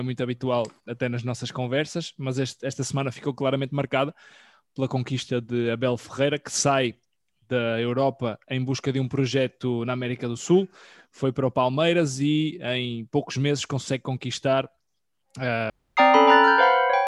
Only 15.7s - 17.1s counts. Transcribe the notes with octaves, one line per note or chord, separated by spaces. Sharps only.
C4 D5 G5 A#5 D#6 C7
C#4 A4 B5
G5 A#5 B5 F#6 A6
F6 G6
B4 C5 F5 F#5 B5
C#5 G5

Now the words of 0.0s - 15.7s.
é muito habitual até nas nossas conversas, mas este, esta semana ficou claramente marcada pela conquista de Abel Ferreira, que sai da Europa em busca de um projeto na América do Sul, foi para o Palmeiras e em poucos meses consegue conquistar a,